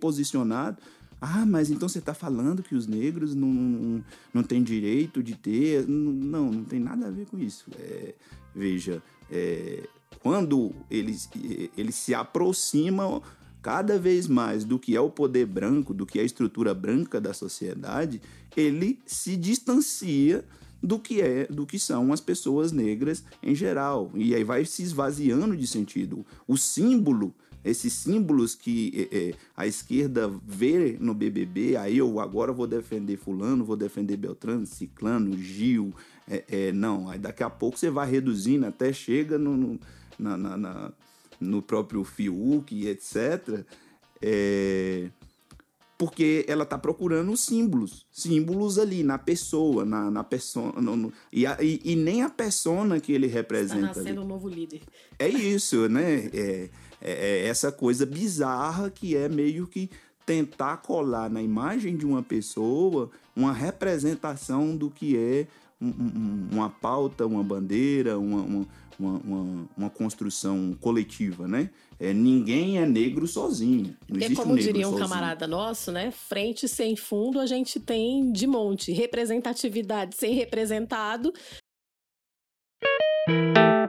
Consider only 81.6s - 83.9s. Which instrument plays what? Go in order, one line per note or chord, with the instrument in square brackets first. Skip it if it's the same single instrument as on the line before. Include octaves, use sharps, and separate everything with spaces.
[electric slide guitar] A#4 C#5
D#5
E3 E4 A#4
[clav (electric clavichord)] A3 G4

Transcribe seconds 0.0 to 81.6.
posicionado. Ah, mas então você está falando que os negros não, não, não têm direito de ter. Não, não tem nada a ver com isso. É, veja, é, quando eles, eles se aproximam cada vez mais do que é o poder branco, do que é a estrutura branca da sociedade, ele se distancia do que é, do que são as pessoas negras em geral. E aí vai se esvaziando de sentido. O símbolo esses símbolos que é, é, a esquerda vê no BBB, aí eu agora vou defender fulano, vou defender Beltrano, Ciclano, Gil, é, é não, aí daqui a pouco você vai reduzindo até chega no, no, na, na, na, no próprio Fiuk, etc. É, porque ela está procurando símbolos, símbolos ali na pessoa, na, na persona, no, no, e, a, e, e, nem a persona que ele representa. Está nascendo ali. um novo líder. É isso, né? É, é, é, essa coisa bizarra que é meio que tentar colar na imagem de uma pessoa uma representação do que é um, um, uma pauta, uma bandeira, uma, uma uma, uma, uma construção coletiva, né? É, ninguém é negro sozinho. Não é como um diria um sozinho. camarada nosso, né? Frente sem fundo a gente tem de monte. Representatividade sem representado